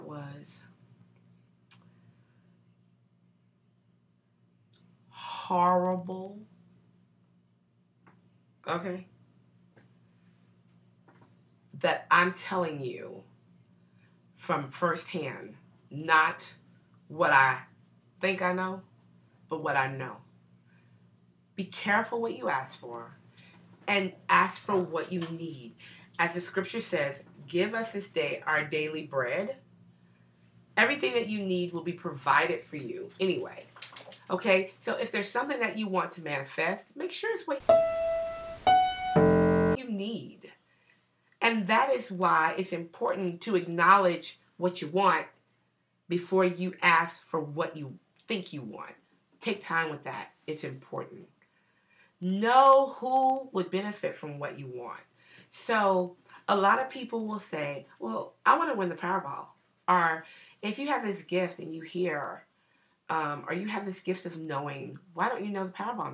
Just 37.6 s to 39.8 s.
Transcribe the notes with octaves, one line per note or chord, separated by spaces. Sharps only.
E5
F#5
F1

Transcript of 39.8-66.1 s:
you need. And that is why it's important to acknowledge what you want before you ask for what you think you want. Take time with that. It's important. Know who would benefit from what you want. So, a lot of people will say, Well, I want to win the Powerball. Or if you have this gift and you hear, um, or you have this gift of knowing, why don't you know the Powerball